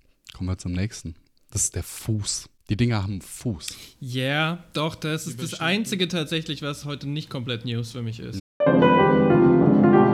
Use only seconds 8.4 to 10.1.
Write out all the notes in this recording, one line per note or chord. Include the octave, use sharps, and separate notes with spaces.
D5
G#1 G2 F3 G#3 C5
B4
F2 D#3 G#3 G4
D2 C3 F3 F4
G#1 G2 D3 G#3
F4
B2 G3 G4